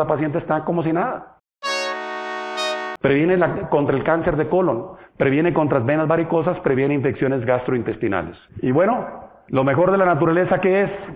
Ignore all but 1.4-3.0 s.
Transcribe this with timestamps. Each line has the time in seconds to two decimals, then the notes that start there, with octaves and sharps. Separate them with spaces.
1.64 A3 D#4 F#4 C#5
2.57 D#5